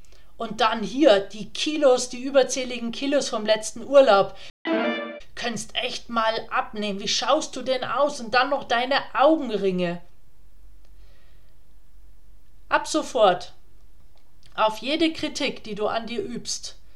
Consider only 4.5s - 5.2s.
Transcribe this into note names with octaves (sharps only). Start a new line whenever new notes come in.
E4
A3
A#3
D5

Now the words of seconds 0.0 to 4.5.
Und dann hier, die Kilos, die überzähligen Kilos vom letzten Urlaub.